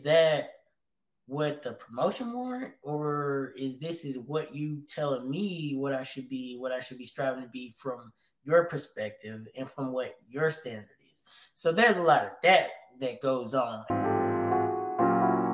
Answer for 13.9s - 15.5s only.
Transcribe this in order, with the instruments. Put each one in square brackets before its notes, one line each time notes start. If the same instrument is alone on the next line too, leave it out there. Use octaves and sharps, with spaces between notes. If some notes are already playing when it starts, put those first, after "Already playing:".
Already playing: [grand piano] A1 G#2 E3 G3 C4 [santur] D#4 F4
[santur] G4 A4
F#4 G#4
[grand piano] A#2 F#3 A#3 C#4 [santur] F4 G4
[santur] E4 F#4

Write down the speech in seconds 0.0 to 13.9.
that what the promotion warrant, or is this is what you telling me what I should be, what I should be striving to be from your perspective and from what your standard is? So, there's a lot of that that goes on,